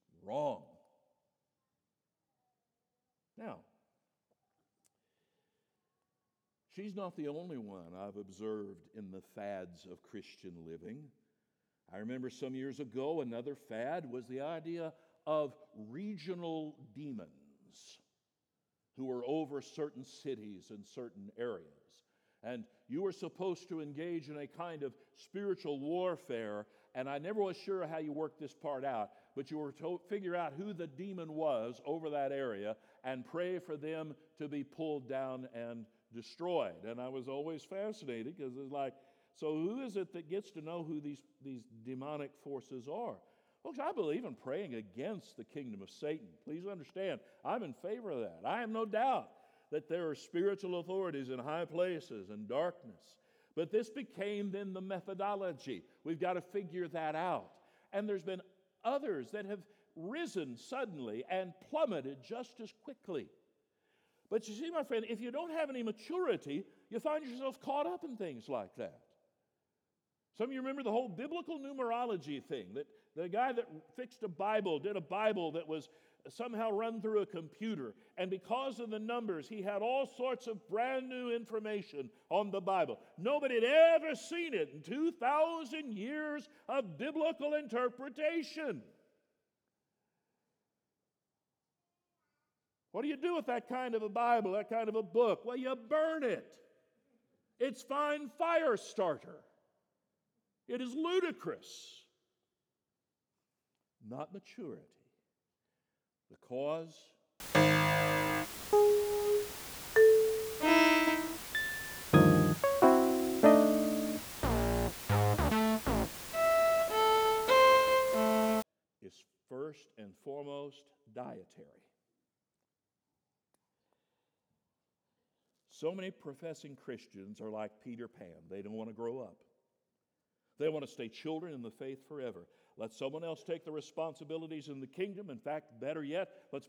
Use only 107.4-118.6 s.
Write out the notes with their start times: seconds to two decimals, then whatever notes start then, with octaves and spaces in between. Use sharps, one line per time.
107.55 G#1
108.73 G#4
109.96 A4
110.62 D#4 E4
111.55 A6
112.13 D2 G2 D#3 F3 D#6 G#6
112.64 C#5
112.82 C4 E4 F#4
113.43 A3 D4 D#4 D#5
114.43 A#1
115.09 G#2
115.38 D2
115.51 A3
115.87 A1
116.35 E5
116.91 A4
117.48 C5
118.14 A3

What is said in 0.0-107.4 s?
wrong. Now, she's not the only one I've observed in the fads of Christian living. I remember some years ago, another fad was the idea of regional demons who were over certain cities and certain areas. And you were supposed to engage in a kind of spiritual warfare. And I never was sure how you worked this part out, but you were to figure out who the demon was over that area and pray for them to be pulled down and destroyed. And I was always fascinated because it's like, so, who is it that gets to know who these, these demonic forces are? Folks, I believe in praying against the kingdom of Satan. Please understand, I'm in favor of that. I have no doubt that there are spiritual authorities in high places and darkness. But this became then the methodology. We've got to figure that out. And there's been others that have risen suddenly and plummeted just as quickly. But you see, my friend, if you don't have any maturity, you find yourself caught up in things like that. Some of you remember the whole biblical numerology thing that the guy that fixed a Bible did a Bible that was somehow run through a computer. And because of the numbers, he had all sorts of brand new information on the Bible. Nobody had ever seen it in 2,000 years of biblical interpretation. What do you do with that kind of a Bible, that kind of a book? Well, you burn it. It's fine fire starter. It is ludicrous, not maturity. The cause